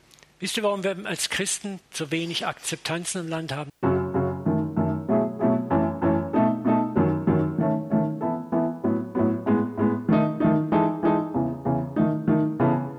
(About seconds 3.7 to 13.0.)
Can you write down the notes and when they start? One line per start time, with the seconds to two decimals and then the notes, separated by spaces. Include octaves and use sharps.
3.83 F#2 C#3 F#3 C#4 F#4
4.14 F#2 C#3 F#3 C#4 F#4
4.46 F#2 D#3 A3
4.77 F#2 D#3 A3
5.09 B2 F#3 A3 E4 G#4
5.39 B2 F#3 A3 E4 G#4
5.70 F#2 E3 A3 C#4
6.02 F#2 E3 A3 C#4
6.33 B2 A3 D#4 A4
6.65 B2 A3 D#4 A4
6.96 F#2 D#3 F#3
7.27 F#2 D#3 F#3
7.58 D#3 A3 C#4
7.90 D#3 A3 C#4
8.21 E3 B3 E4 A4
8.52 E3 B3 E4 A4
8.84 A2 F#3 B3
9.15 A2 F#3 B3
9.46 A2 G#3 B3
9.78 A2 G#3 B3
10.09 D#3 A3 D#4
10.40 D#3 A3 D#4
10.72 E3 G#3 D#4 A4
11.03 E3 G#3 D#4 A4
11.34 E2 C#3 E3
11.65 E2 C#3 E3
11.96 D#3 A3 D#4
12.28 D#3 A3 D#4
12.59 C#3 E3 B3 E4 A4